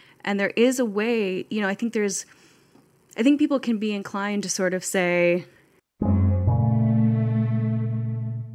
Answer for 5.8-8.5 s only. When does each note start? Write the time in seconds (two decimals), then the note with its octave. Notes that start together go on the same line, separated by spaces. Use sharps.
6.02 F#2 G#3 C4
6.47 A#2 C#3 A3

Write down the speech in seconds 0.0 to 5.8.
And there is a way, you know, I think there's, I think people can be inclined to sort of say,